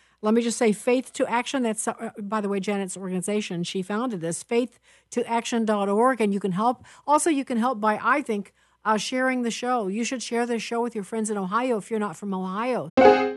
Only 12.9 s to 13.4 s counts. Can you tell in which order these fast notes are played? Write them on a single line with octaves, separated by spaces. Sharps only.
C4 F#5 G#4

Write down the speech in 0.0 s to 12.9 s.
Let me just say, Faith to Action. That's uh, by the way, Janet's organization. She founded this Faith to Action.org, and you can help. Also, you can help by I think uh, sharing the show. You should share this show with your friends in Ohio if you're not from Ohio,